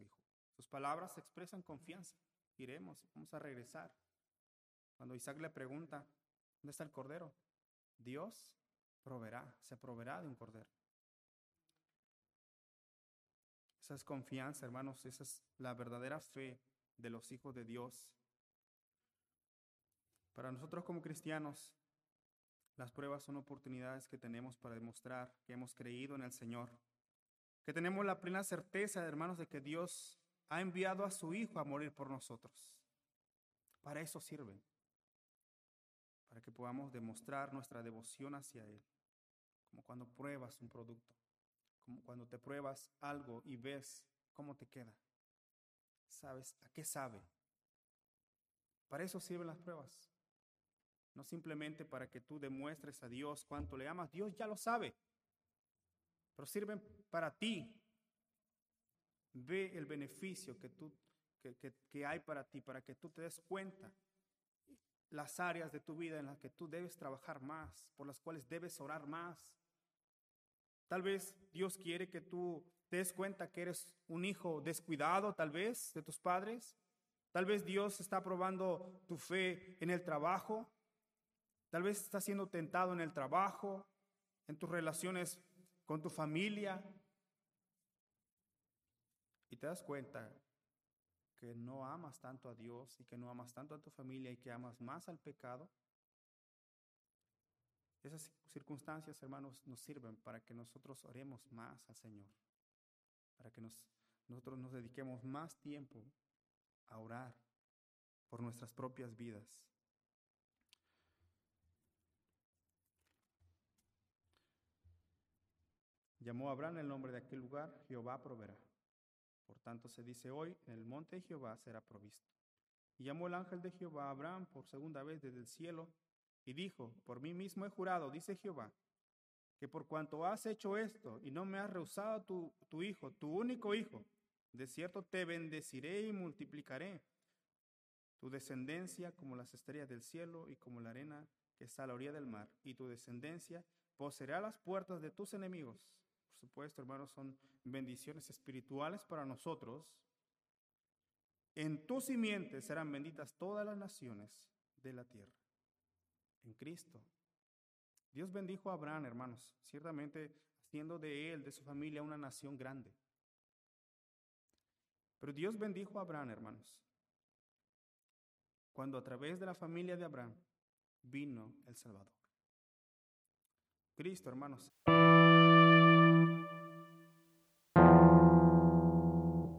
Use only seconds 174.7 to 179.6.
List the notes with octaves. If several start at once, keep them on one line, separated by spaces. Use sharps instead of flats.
E3 D5
E2 F3